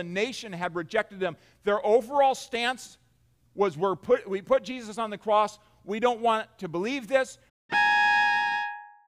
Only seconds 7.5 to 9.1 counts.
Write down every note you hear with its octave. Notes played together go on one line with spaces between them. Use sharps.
G#5 A#5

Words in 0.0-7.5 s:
nation had rejected them. Their overall stance was we're put, we put Jesus on the cross. We don't want to believe this.